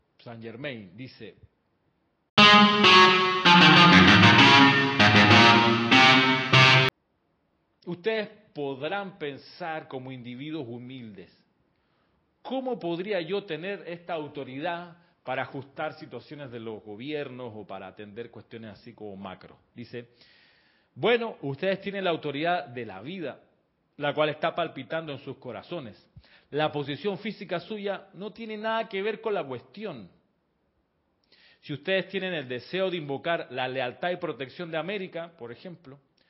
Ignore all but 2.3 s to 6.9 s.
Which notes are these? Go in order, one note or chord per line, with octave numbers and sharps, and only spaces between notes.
G#3
F#3
F3
D#3
F3
F#2
G#2
A#2
C#3
G#2
G#2
A#2
C3
C3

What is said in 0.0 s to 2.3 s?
San Germain, dice,